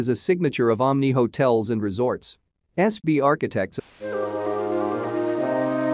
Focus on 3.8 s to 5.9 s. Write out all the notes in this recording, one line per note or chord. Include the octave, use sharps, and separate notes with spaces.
G#2 C5
G4
D#4
D#4
G4
F4
F4
G4
A#2 F4
D#4
D#4
D#4
C3 D#4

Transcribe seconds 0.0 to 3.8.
is a signature of Omni hotels and resorts. SB Architects